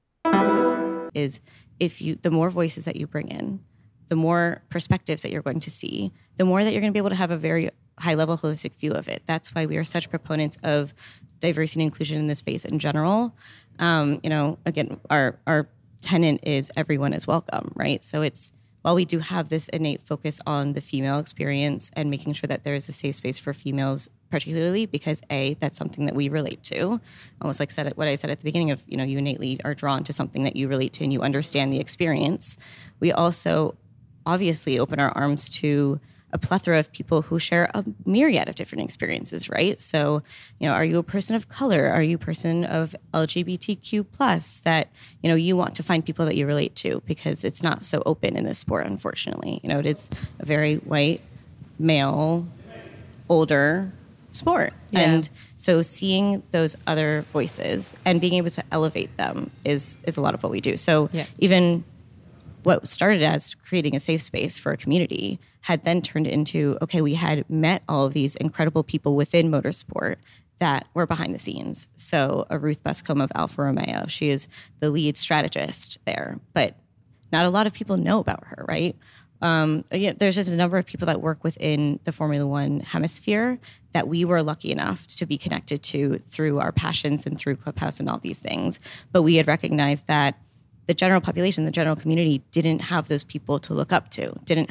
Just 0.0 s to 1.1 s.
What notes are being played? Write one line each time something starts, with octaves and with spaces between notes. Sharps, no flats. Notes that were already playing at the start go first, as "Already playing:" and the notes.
E4
G3
B4
E4
B3